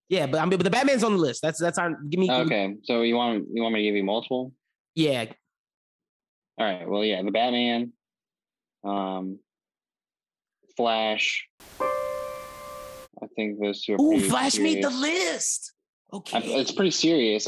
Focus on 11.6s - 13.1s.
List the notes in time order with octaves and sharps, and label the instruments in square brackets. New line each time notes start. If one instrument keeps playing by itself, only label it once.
[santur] C5 D5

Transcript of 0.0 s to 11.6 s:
Yeah, but I mean, but the Batman's on the list. That's that's our. Give me. Okay, give me, so you want you want me to give you multiple? Yeah. All right. Well, yeah, the Batman. Um, Flash.